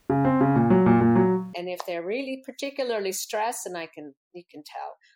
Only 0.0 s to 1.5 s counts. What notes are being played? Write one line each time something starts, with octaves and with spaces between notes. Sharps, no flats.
C#3
C4
C#3
A#2
F#3
A#2
A#2
F#3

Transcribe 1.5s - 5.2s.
And if they're really particularly stressed, and I can, you can tell,